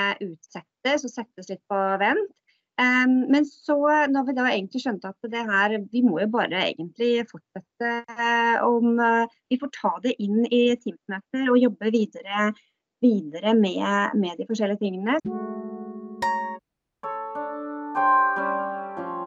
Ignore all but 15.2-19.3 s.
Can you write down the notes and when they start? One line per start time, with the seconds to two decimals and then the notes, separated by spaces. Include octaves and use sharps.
15.25 G#3 A3 F#4
16.22 C#5 A#5
17.03 A4 C#5
17.35 D4
17.95 G4 C5 C#5 G5
18.36 G3 C#4
18.97 F3 C#4 G4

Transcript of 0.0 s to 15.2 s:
utsettes og settes litt på vent. Um, men så, når vi da egentlig skjønte at det her, vi må jo bare egentlig fortsette om uh, Vi får ta det inn i Teams-møter og jobbe videre, videre med, med, de forskjellige tingene.